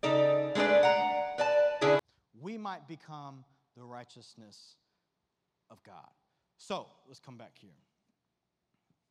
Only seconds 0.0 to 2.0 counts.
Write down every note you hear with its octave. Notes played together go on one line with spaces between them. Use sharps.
C#3 D#4 A4 D5
G#3 A3 D4 B4 D5
F#5 A#5
B4 D5 A5
D3 C#4 D4 E4 G#4 B4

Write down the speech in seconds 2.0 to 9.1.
We might become the righteousness of God. So let's come back here.